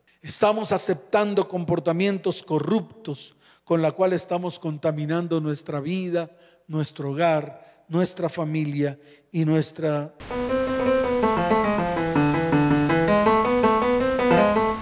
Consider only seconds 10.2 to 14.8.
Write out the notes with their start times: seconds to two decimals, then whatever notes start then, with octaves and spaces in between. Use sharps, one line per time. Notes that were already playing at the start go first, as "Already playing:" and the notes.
10.31 B3
10.49 C4
10.67 C4
10.79 B3
10.86 C4
11.04 B3
11.23 A3
11.37 F3
11.50 A3
11.64 G#3
11.78 F3
11.96 E3
12.15 D3
12.34 E3
12.52 D3
12.70 D3
12.89 E3
13.08 G#3
13.26 A3
13.45 B3
13.63 A3
13.82 B3
14.00 C4
14.19 B3
14.31 F3
14.37 G#3
14.56 A3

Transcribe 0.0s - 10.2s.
Estamos aceptando comportamientos corruptos con la cual estamos contaminando nuestra vida, nuestro hogar, nuestra familia y nuestra